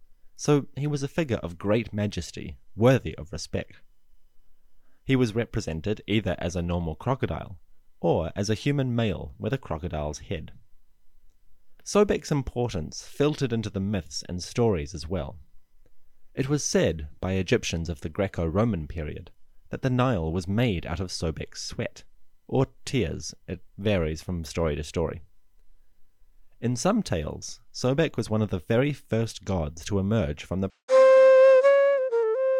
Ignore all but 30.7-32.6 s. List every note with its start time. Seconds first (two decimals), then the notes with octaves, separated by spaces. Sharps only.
30.90 C5
31.63 C#5
31.98 C5
32.11 A#4
32.23 A4
32.35 C5